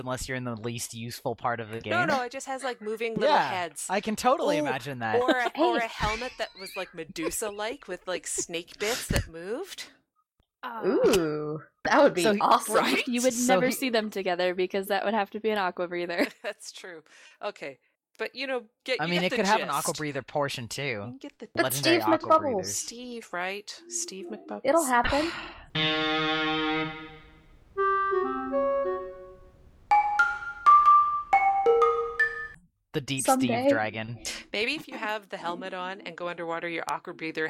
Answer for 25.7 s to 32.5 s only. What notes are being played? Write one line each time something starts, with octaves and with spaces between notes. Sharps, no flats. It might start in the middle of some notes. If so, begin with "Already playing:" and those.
D#3
G4
F#4
C4
C#5
F#4
G#5
F6
D6
D6
G5
A#4
D#6
A6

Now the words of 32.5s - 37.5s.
The deep Someday. Steve dragon. Maybe if you have the helmet on and go underwater, your aqua breather